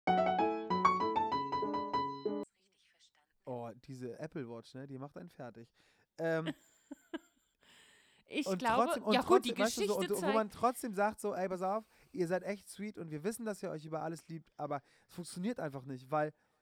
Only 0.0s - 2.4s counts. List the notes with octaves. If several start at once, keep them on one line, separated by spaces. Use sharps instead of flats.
F#3 F#5
E5
F#5
A3 E4 G#5
F#3 B5
C#6
A3 E4 B5
A5
C#3 B5
B5
G#3 D4
B5
C#3 B5
G#3 D4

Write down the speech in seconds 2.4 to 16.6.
Oh, diese Apple Watch, ne, die macht einen fertig. Ähm, Ich glaube, trotzdem, und ja gut, die trotzdem, weißt du, Geschichte so, und, wo zeigt, man trotzdem sagt so, ey, pass auf, ihr seid echt sweet und wir wissen, dass ihr euch über alles liebt, aber es funktioniert einfach nicht, weil